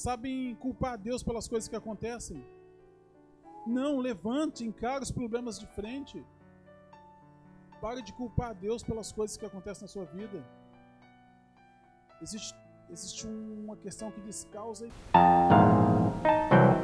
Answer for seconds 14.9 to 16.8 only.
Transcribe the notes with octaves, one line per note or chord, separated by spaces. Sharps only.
F2 A5 A#5
A#1 E2 G#2 F5
D#4 A5
C2 E3 F#3 C4 G5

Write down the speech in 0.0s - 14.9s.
sabem culpar Deus pelas coisas que acontecem. Não, levante, encare os problemas de frente. Pare de culpar Deus pelas coisas que acontecem na sua vida. Existe, existe uma questão que diz causa e